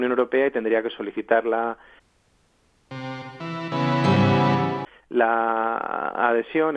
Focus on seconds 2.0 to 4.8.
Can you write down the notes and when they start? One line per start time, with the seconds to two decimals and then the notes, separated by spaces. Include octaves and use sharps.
2.91 C3
3.40 E3
3.72 C#3 E3 B3
4.04 G#2 G3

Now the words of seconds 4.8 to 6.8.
la adhesión.